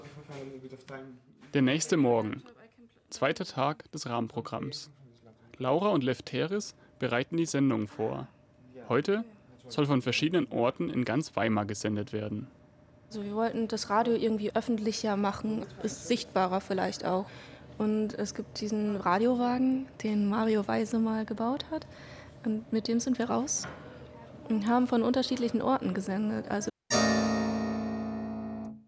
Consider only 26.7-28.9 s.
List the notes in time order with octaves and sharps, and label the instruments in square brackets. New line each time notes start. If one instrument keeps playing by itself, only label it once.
[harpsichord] A1 D#2 D#4 A4 D5 A#5